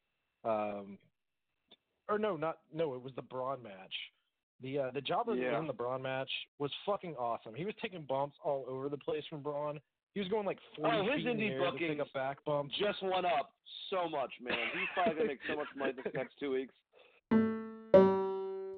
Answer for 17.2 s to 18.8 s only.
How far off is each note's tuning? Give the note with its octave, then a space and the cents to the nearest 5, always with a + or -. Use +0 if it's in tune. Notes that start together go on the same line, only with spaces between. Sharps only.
A3 +15
G3 -35